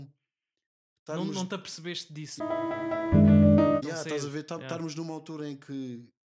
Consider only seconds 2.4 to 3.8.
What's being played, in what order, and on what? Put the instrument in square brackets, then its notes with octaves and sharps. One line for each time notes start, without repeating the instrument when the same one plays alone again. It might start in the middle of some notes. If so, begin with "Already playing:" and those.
Already playing: [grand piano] D#4 E4
E4
E4
E4
[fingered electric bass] F#2 D#3 G#3 [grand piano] D4
[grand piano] D4
D4
D#4